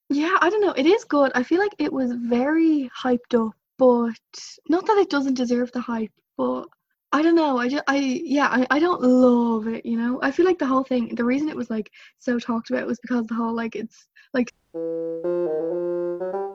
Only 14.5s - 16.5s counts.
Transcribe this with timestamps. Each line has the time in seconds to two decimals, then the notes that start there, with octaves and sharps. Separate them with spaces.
14.75 E3
15.24 F3
15.47 D#3
15.60 E3
15.71 F3
16.20 F#3
16.33 G3